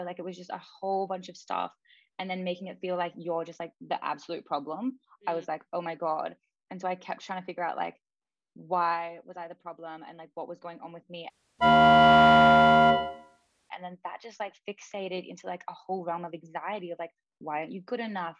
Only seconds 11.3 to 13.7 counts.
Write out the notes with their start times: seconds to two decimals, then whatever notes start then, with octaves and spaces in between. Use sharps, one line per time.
11.61 D#2 F5 B5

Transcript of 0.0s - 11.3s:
Like it was just a whole bunch of stuff. And then making it feel like you're just like the absolute problem. Mm-hmm. I was mm. like, oh my God. And so I kept trying to figure out like, why was I the problem and like what was going on with me.